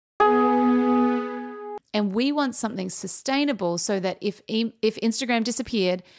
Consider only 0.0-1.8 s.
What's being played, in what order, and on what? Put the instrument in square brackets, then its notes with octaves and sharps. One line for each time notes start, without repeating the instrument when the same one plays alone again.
[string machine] B3 [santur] G#4